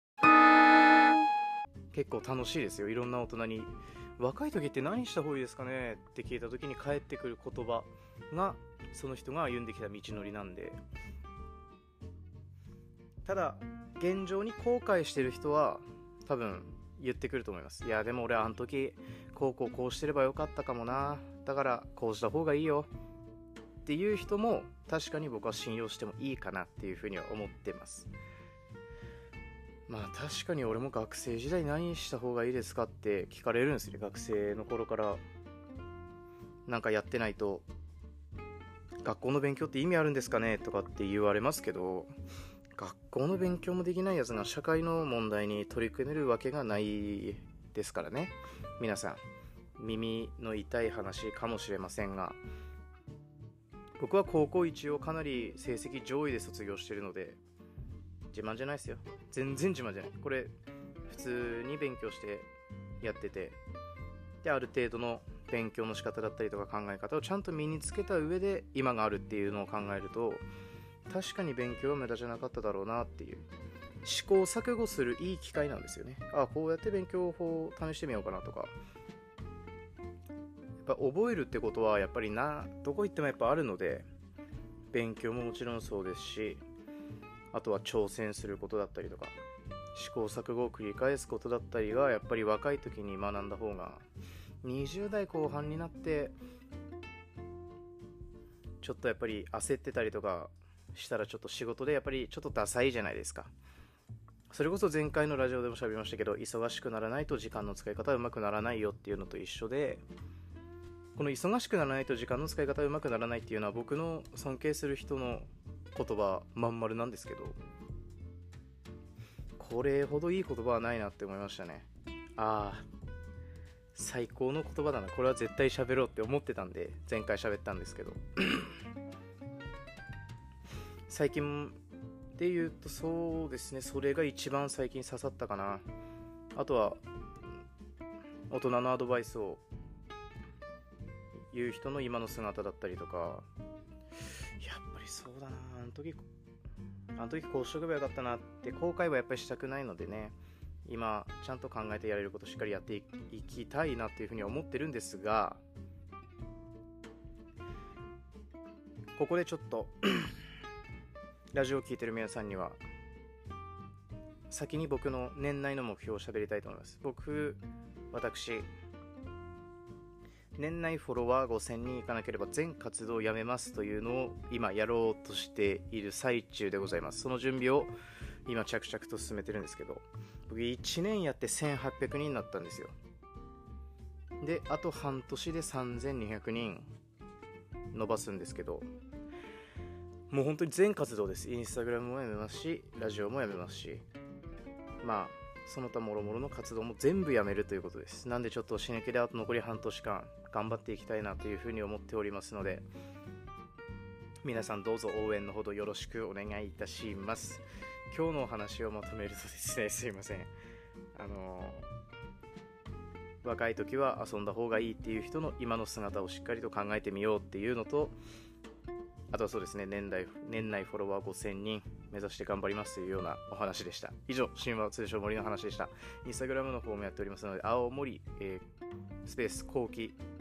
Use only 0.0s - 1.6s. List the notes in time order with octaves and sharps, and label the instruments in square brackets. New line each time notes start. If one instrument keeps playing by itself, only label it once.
[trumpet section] B3 D4 A4 [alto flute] D#4 [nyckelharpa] G#5 [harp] D#6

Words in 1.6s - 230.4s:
結構楽しいですよ。いろんな大人に。若い時って何した方がいいですかね？って聞いた時に返ってくる言葉が、その人が歩んできた道のりなんで、ただ現状に後悔してる人は多分言ってくると思います。いやでも俺あの時こうこうこうしてればよかったかもな。だからこうした方がいいよっていう人も確かに僕は信用してもいいかなっていうふうには思ってます。まあ確かに俺も学生時代何した方がいいですかって聞かれるんですね。学生の頃から。なんかやってないと学校の勉強って意味あるんですかねとかって言われますけど。学校の勉強もできないやつが社会の問題に取り組めるわけがないですからね。皆さん、耳の痛い話かもしれませんが、僕は高校一をかなり成績上位で卒業してるので自慢じゃないですよ全然自慢じゃないこれ普通に勉強してやっててである程度の勉強の仕方だったりとか考え方をちゃんと身につけた上で今があるっていうのを考えると確かに勉強は無駄じゃなかっただろうなっていう。試行錯誤するいい機会なんですよね。あこうやって勉強法を試してみようかなとか。やっぱ覚えるってことはやっぱりなどこ行ってもやっぱあるので勉強ももちろんそうですしあとは挑戦することだったりとか試行錯誤を繰り返すことだったりがやっぱり若い時に学んだ方が 20代後半になって ちょっとやっぱり焦ってたりとかしたらちょっと仕事でやっぱりちょっとダサいじゃないですか。それこそ前回のラジオでも喋りましたけど忙しくならないと時間の使い方はうまくならないよっていうのと一緒でこの忙しくならないと時間の使い方はうまくならないっていうのは僕の尊敬する人の言葉まん丸なんですけどこれほどいい言葉はないなって思いましたね。ああ最高の言葉だな。これは絶対喋ろうって思ってたんで前回喋ったんですけど。最近で言うとそうですね。それが一番最近刺さったかな。あとは大人のアドバイスを言う人の今の姿だったりとか。やっぱりそうだな。あの時あの時こうしとけばよかったなって後悔はやっぱりしたくないのでね。今ちゃんと考えてやれることしっかりやっていきたいなっていうふうに思ってるんですが。ここでちょっとラジオを聴いてる皆さんには先に僕の年内の目標を喋りたいと思います。僕私 年内フォロワー5000人いかなければ全活動をやめますというのを今やろうとしている最中でございます。その準備を今着々と進めてるんですけど 僕1年やって1800人になったんですよ。であと半年で3200人 伸ばすんですけどもう本当に全活動です。インスタグラムもやめますしラジオもやめますし。まあその他もろもろの活動も全部やめるということです。なんでちょっと死ぬ気であと残り半年間頑張っていきたいなというふうに思っておりますので皆さんどうぞ応援のほどよろしくお願いいたします。今日のお話をまとめるとですね すいません。あの若い時は遊んだ方がいいっていう人の今の姿をしっかりと考えてみようっていうのと あとはそうですね年代年内フォロワー5000人目指して頑張りますというようなお話でした。以上神話通称森の話でした。インスタグラムの方もやっておりますので青森、えー、スペース後期